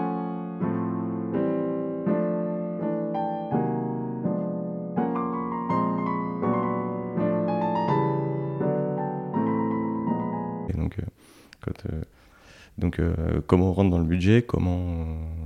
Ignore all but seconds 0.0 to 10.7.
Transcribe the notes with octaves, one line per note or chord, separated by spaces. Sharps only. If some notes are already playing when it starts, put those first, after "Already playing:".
Already playing: F3 A3 C#4 F#5 G#5
A2 F3 A3 C4
E3 G3 C4
F3 A3 D4
E3 A3 D4
G5 A5
C3 D#3 F#3 A#3 F#5 G#5
F3 G#3 B3 D4
F3 A#3 C#4 F#5 G#5
C6 D6
B5 C#6
A#5 C6
A#2 F3 G#3 C4 A#5 C6
C6
B5 C#6
A#2 F#3 B3 D4 C#6
C6
B5 C#6
A2 F3 A3 D4
G#5
A5
A#5
C#3 E3 G3 A5 B5
D3 F#3 B3 D4
G5 A5
A2 E3 A3 C4 A#5
B5
A#5
B5
A#5
B5
A#2 F3 G#3 B3 A#5
B5
G#5 A#5